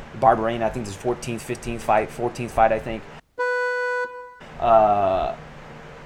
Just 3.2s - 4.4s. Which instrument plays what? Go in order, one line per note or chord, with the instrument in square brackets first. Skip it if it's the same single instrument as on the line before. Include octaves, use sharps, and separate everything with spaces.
[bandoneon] B4